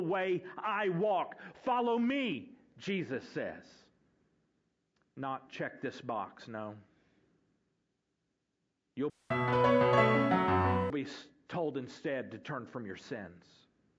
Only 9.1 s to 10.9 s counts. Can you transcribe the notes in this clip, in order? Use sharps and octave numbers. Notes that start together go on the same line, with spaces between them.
B2 E5
B3 B4
B3 C#5
B2
C#5
A3 E5
C#4
F#3 F#5
F#2
B3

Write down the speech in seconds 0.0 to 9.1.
way I walk. Follow me, Jesus says. Not check this box, no. You'll